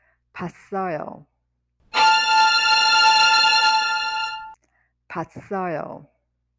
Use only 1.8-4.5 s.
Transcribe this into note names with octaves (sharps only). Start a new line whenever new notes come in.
A5 F6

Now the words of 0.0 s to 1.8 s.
봤어요.